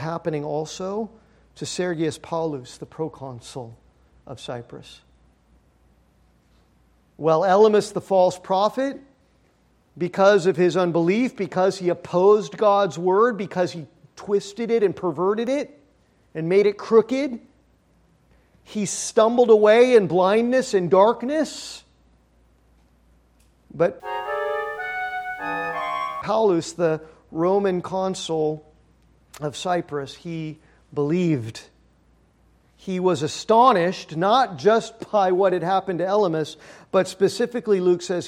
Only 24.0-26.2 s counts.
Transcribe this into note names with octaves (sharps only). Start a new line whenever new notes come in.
F#4 G#4 C5 C#5 G#5 A#5
G#4 A4 D5
F#5
G2 E3 D4 G#5 A5 D#6
D#5 F5 G5 C6 C#6